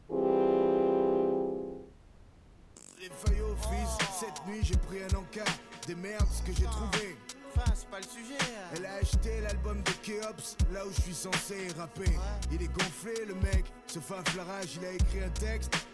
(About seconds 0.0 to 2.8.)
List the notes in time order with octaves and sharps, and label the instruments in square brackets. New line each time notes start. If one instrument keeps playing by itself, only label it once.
[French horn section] E3 G3 C4 F4 G4 G#4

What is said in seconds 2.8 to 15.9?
Les feuilles au fils. Cette nuit, j'ai pris un encas. Des merdes, ce que j'ai trouvé. Enfin, c'est pas le sujet Elle a acheté l'album de Keops, là où je suis censé rapper. Il est gonflé, le mec. Ce faf Larage, il a écrit un texte.